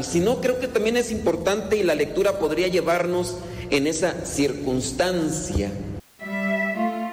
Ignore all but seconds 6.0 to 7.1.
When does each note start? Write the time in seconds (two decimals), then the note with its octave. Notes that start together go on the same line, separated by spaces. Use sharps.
6.19 G3 E5
6.72 A3 F4